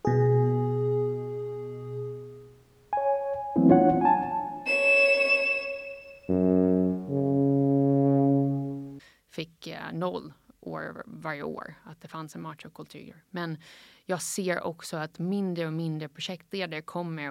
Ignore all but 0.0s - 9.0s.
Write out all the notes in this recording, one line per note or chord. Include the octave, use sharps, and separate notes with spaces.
B2 G#4
C#5 G#5
E3 F#3 A3 B3 C4 E4
D4 F4 C#5 F#5
G#5 A5
C#5 E7
F#2
C#3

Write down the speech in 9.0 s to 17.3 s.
fick eh, noll år varje år, att det fanns en machokultur. Men jag ser också att mindre och mindre projektledare kommer